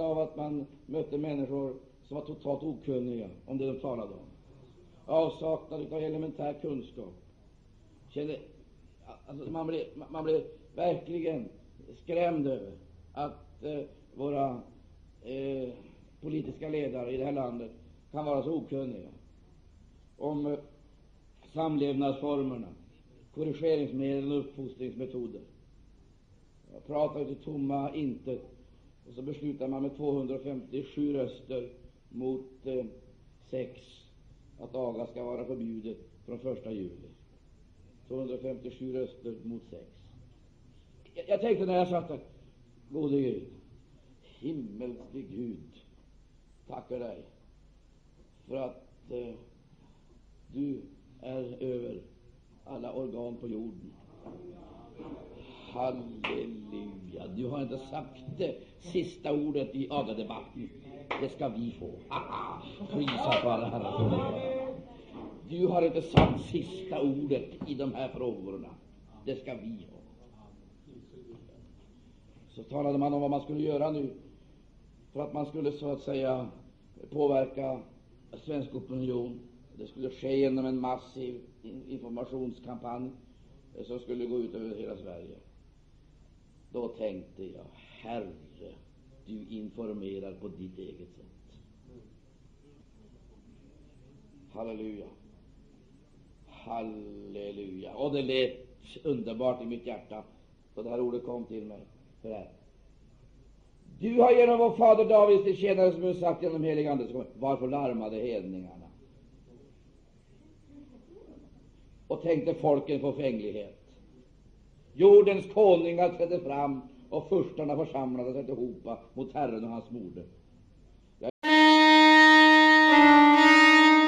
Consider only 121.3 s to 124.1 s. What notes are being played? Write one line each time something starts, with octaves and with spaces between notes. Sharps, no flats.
D#4
D4
D#4